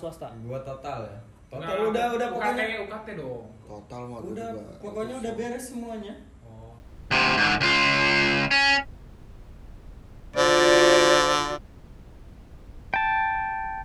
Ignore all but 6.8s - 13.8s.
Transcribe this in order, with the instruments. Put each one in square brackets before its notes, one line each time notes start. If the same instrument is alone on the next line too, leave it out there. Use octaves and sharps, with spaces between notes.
[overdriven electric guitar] D2 C3
G#2 D3
C#2 F4
C#4
[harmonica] D3 [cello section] F4 F#4 D5 [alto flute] C5
[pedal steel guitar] G5 A5